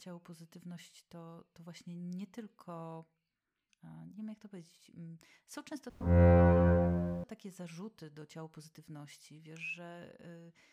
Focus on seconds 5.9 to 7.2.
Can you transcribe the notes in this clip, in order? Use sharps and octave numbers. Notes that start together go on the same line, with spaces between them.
F2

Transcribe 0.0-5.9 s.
ciało pozytywność to, to właśnie nie tylko. Nie wiem, jak to powiedzieć. Mm, są często